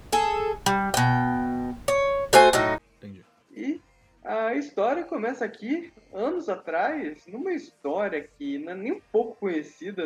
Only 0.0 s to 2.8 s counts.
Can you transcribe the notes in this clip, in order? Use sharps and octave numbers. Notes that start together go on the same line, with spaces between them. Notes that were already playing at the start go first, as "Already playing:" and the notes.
G#4 A4
G3
B2 G5
C#5
A3 F#4 C5 G#5
A2 F#3 D#4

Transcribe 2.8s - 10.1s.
Entendi. E a história começa aqui, anos atrás, numa história que não é nem um pouco conhecida,